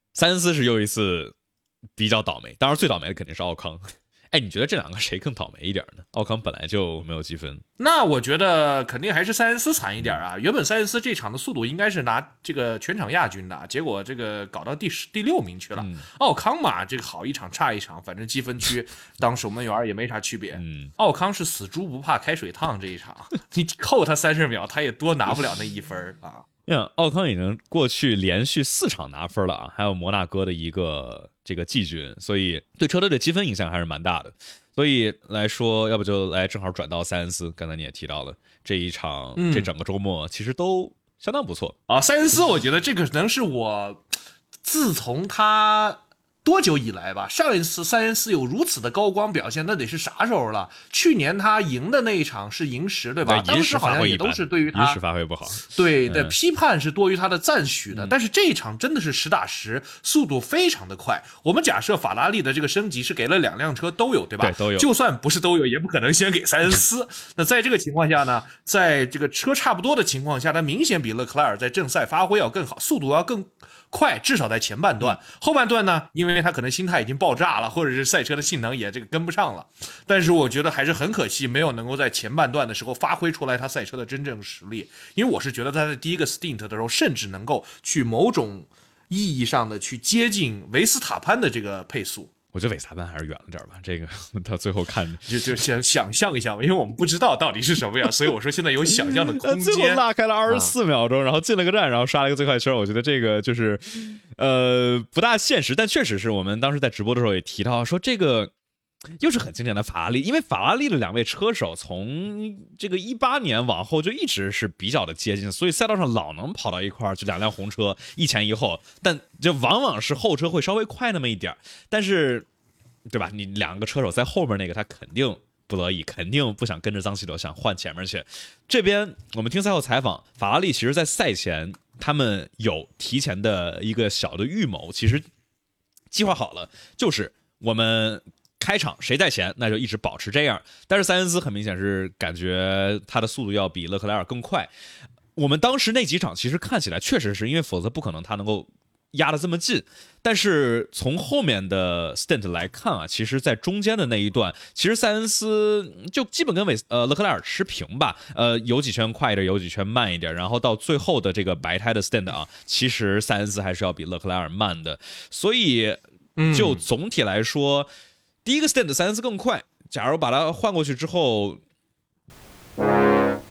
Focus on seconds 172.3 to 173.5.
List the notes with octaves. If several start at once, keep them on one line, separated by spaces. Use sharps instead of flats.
C#2 G#2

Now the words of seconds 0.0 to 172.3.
三思是又一次比较倒霉，当然最倒霉的肯定是奥康。哎，你觉得这两个谁更倒霉一点呢？奥康本来就没有积分，那我觉得肯定还是塞恩斯惨一点啊。原本塞恩斯这场的速度应该是拿这个全场亚军的，结果这个搞到第十第六名去了。奥康嘛，这个好一场差一场，反正积分区当守门员也没啥区别。嗯，奥康是死猪不怕开水烫，这一场你扣他三十秒，他也多拿不了那一分啊。像奥康已经过去连续四场拿分了啊，还有摩纳哥的一个这个季军，所以对车队的积分影响还是蛮大的。所以来说，要不就来正好转到塞恩斯。刚才你也提到了这一场，这整个周末其实都相当不错啊。塞恩斯，我觉得这个可能是我自从他。多久以来吧？上一次塞恩斯有如此的高光表现，那得是啥时候了？去年他赢的那一场是银石，对吧？当时好像也都是对于他银石发挥不好，对的批判是多于他的赞许的。但是这一场真的是实打实，速度非常的快。我们假设法拉利的这个升级是给了两辆车都有，对吧？对，都有。就算不是都有，也不可能先给塞恩斯。那在这个情况下呢，在这个车差不多的情况下，他明显比勒克莱尔在正赛发挥要更好，速度要更。快，至少在前半段，后半段呢，因为他可能心态已经爆炸了，或者是赛车的性能也这个跟不上了。但是我觉得还是很可惜，没有能够在前半段的时候发挥出来他赛车的真正实力。因为我是觉得他在第一个 stint 的时候，甚至能够去某种 意义上的去接近维斯塔潘的这个配速。我觉得伪萨班还是远了点吧，这个到最后看就就想想象一下吧因为我们不知道到底是什么样，所以我说现在有想象的空间。最后拉开了二十四秒钟，然后进了个站，然后刷了一个最快圈，我觉得这个就是，呃，不大现实，但确实是我们当时在直播的时候也提到说这个。又是很经典的法拉利，因为法拉利的两位车手从这个一八年往后就一直是比较的接近，所以赛道上老能跑到一块儿，就两辆红车一前一后，但就往往是后车会稍微快那么一点儿但是，对吧？你两个车手在后面那个他肯定不乐意，肯定不想跟着脏气流想换前面去。这边我们听赛后采访，法拉利其实在赛前他们有提前的一个小的预谋，其实计划好了，就是我们。开场谁在前，那就一直保持这样。但是塞恩斯很明显是感觉他的速度要比勒克莱尔更快。我们当时那几场其实看起来确实是因为否则不可能他能够压得这么近。但是从后面的 stint 来看啊，其实在中间的那一段，其实塞恩斯就基本跟韦呃勒克莱尔持平吧。呃，有几圈快一点，有几圈慢一点。然后到最后的这个白胎的 stint 啊，其实塞恩斯还是要比勒克莱尔慢的。所以就总体来说。第一个 stand 塞恩斯更快。假如把它换过去之后，